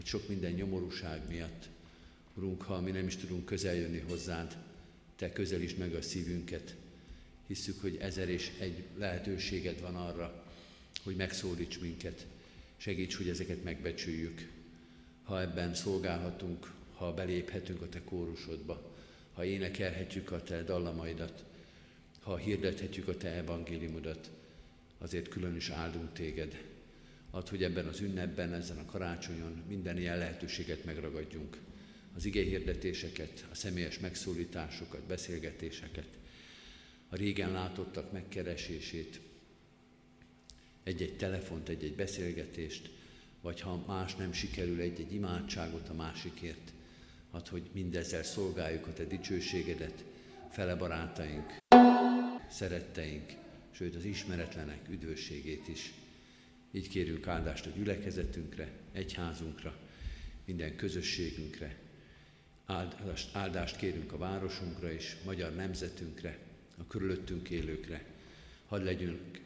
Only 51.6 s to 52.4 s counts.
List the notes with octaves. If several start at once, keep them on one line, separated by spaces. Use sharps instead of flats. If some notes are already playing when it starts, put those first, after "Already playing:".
B3